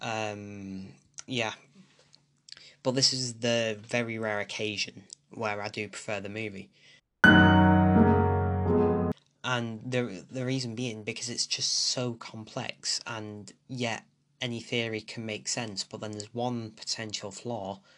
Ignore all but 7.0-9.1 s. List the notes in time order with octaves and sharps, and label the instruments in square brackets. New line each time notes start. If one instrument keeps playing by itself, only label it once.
[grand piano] F#2 D#3 F#3 F#6
F#2 C#3 F#3 A#3
F2 F3 G#3 B3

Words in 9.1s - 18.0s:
And the the reason being because it's just so complex and yet any theory can make sense, but then there's one potential flaw